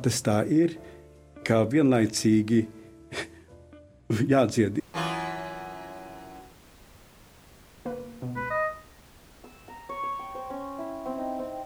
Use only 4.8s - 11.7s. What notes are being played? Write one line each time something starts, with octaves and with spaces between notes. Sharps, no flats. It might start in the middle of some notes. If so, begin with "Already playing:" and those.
F#2 E3 F4
G1 A#3 B4
B2
C#2 B4
D#5
E6
A#5
C#5
C#5
G5
C5
C#4
E4
C4
D#4
C4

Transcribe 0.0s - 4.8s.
tas tā ir, ka vienlaicīgi jādzied